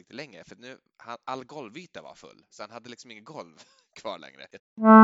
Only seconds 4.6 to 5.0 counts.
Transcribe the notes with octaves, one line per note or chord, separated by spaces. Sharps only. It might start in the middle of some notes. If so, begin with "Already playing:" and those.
A3